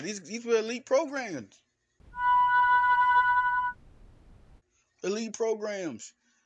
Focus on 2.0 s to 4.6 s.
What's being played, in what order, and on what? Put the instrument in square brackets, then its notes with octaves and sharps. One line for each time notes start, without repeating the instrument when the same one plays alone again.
[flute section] B5 F#6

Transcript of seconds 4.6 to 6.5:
elite programs,